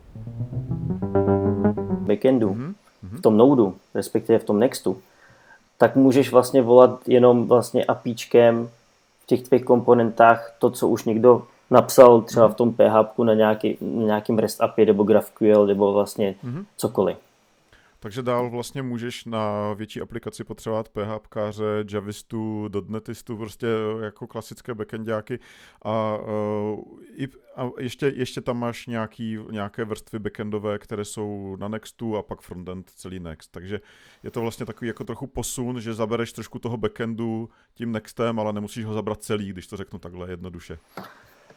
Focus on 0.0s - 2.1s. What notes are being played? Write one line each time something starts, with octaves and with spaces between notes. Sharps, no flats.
A2
A#2
B2
C2 C3
E2 E3
F#2 F#3
G2 G3
G2 G3
G2 G3
G#2 G#3
G#2 G#3
G2 G3
F#3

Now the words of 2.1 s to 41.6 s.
backendu, mm-hmm. v tom Nodu, respektive v tom Nextu, tak můžeš vlastně volat jenom vlastně APIčkem v těch tvých komponentách to, co už někdo napsal třeba v tom PHP na, nějaký, na nějakým REST API nebo GraphQL nebo vlastně mm-hmm. cokoliv. Takže dál vlastně můžeš na větší aplikaci potřebovat PHPkáře, Javistu, .NETistu, prostě jako klasické backendáky a, uh, a ještě, ještě tam máš nějaký, nějaké vrstvy backendové, které jsou na Nextu a pak frontend celý Next. Takže je to vlastně takový jako trochu posun, že zabereš trošku toho backendu tím Nextem, ale nemusíš ho zabrat celý, když to řeknu takhle jednoduše.